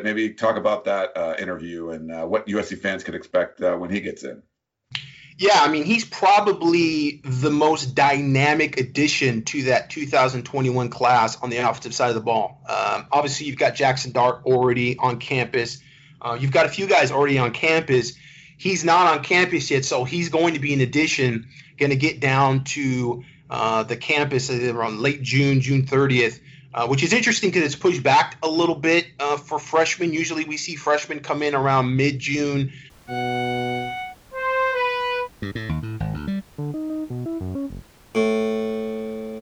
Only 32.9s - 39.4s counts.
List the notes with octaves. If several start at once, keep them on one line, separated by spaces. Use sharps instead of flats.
B2 F#5
C5
B4
G2
A2
D#2
A2
G#1
D2
G3
D3
D#4
D#4
B2
E4
F#2
C#4
F#1
A2